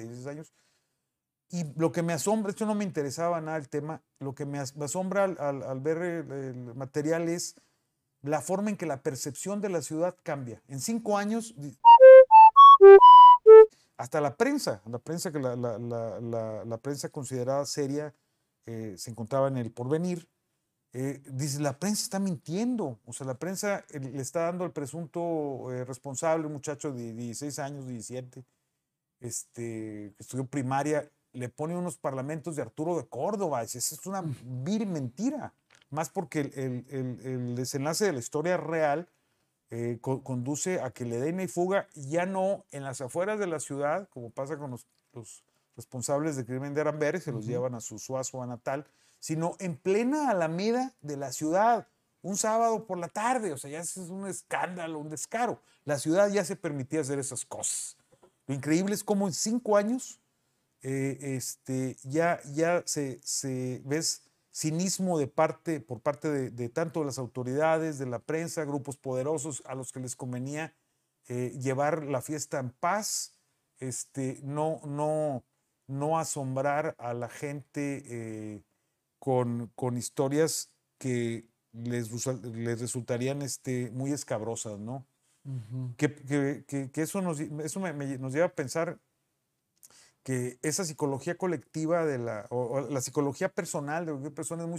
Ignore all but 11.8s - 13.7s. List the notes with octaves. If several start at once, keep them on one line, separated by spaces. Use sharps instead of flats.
A#5
C5
A5
C#6
G4
B5
A4